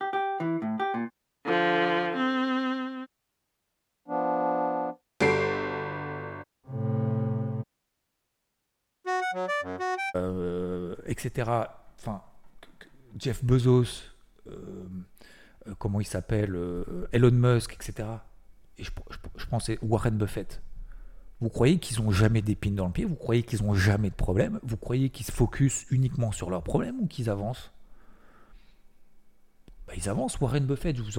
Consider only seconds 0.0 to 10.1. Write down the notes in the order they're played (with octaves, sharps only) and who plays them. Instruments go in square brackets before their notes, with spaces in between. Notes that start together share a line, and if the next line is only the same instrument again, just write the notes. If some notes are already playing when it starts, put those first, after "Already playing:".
[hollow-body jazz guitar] G4
G4
E3
A2
G4
A#2
[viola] D3 F3
C4
[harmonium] F3 B3 D4
[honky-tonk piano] G1 G3 F#4 A4 C7 D7
[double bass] A2 C3
[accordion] F#4
F#5
F#3
D5
F#2
F#4
G5